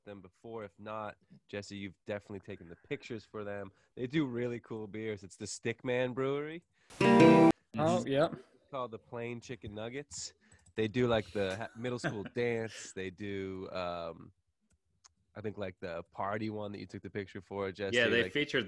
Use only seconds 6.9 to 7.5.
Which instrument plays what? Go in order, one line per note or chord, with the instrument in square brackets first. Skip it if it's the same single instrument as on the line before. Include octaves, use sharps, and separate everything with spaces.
[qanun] G3 A#3
E3 G5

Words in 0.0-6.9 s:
them before. If not, Jesse, you've definitely taken the pictures for them. They do really cool beers. It's the Stickman Brewery.